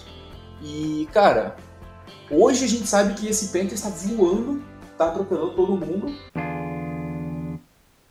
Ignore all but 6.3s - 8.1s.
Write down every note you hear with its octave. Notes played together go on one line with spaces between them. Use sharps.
E2 D3 D4 F4 G#4